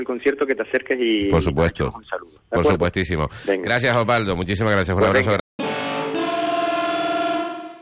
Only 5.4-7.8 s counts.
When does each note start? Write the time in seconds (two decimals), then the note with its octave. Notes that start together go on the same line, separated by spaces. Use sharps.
5.60 C#4 A4
6.15 E4 F4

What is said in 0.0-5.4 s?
concierto que te acerques y Por supuesto. un saludo. ¿de Por acuerdo? supuestísimo. Venga. Gracias, Osvaldo. Muchísimas gracias. Un Pues abrazo venga.